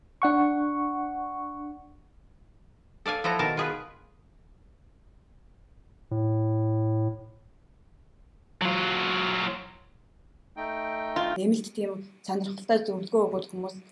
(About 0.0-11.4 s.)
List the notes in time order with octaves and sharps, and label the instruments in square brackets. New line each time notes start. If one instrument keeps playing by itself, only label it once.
[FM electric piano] D4 F#5 C#6
[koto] A4 D5 F5 G#5
F3 E4 A4 F#5 A#5
B2 D#3 A#4 A5
F4 G#4 B4
[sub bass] A2
[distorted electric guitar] F#3 F4
[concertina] A3 D#4 G5
[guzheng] F4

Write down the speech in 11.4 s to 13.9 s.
нэмэлт тийм сонирхолтой зөвлөгөө өгөөд хүмүүс